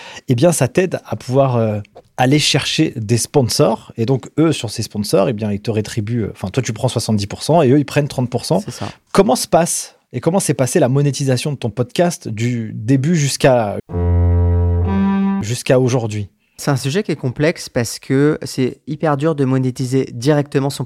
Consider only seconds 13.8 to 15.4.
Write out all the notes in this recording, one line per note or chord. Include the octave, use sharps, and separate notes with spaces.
F2
G3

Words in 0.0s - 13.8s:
Eh bien, ça t'aide à pouvoir euh, aller chercher des sponsors. Et donc eux, sur ces sponsors, eh bien, ils te rétribuent. Enfin, toi, tu prends 70% et eux, ils prennent 30%. Ça. Comment se passe et comment s'est passée la monétisation de ton podcast du début jusqu'à